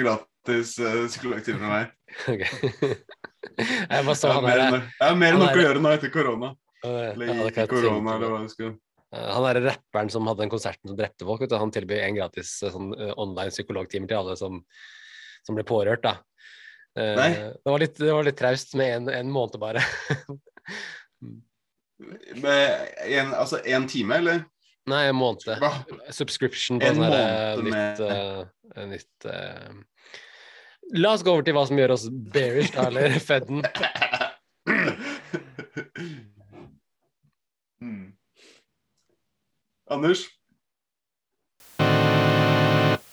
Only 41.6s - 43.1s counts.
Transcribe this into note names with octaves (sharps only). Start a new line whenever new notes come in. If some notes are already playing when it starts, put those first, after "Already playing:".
A2 D3 D#3 C4 F#4